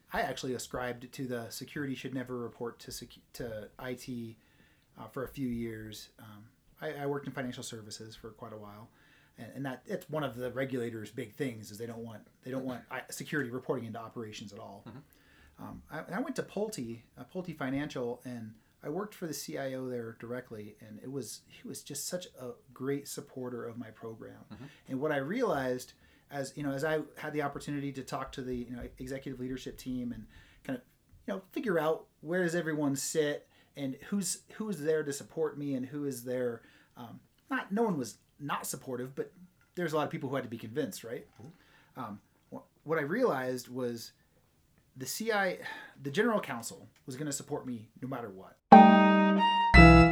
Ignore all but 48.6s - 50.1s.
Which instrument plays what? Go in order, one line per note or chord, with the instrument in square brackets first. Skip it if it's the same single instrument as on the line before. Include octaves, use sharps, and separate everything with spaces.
[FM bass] G3 [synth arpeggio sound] A3 G5 [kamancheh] D#4
[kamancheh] A#5
[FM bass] B1 [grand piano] E3 B6 [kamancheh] F5 E6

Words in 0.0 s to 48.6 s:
I actually ascribed to the security should never report to secu- to IT uh, for a few years. Um, I, I worked in financial services for quite a while, and, and that it's one of the regulators' big things is they don't want they don't want security reporting into operations at all. Um, I, I went to Pulte, uh, Pulte Financial, and I worked for the CIO there directly, and it was he was just such a great supporter of my program. And what I realized, as you know, as I had the opportunity to talk to the you know executive leadership team and kind of you know figure out where does everyone sit and who's who's there to support me and who is there. Um, not no one was not supportive, but there's a lot of people who had to be convinced, right? Um, what I realized was the CI, the general counsel was going to support me no matter what.